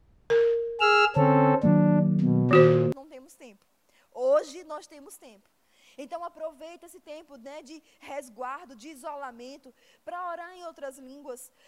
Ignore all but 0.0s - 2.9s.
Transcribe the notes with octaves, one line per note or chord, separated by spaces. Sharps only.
A#4
G#4 E6 F6
D3 C4 C#4 A4
D#3 F#3 A#3 D4
B2
A#2 D#3 F#4 C5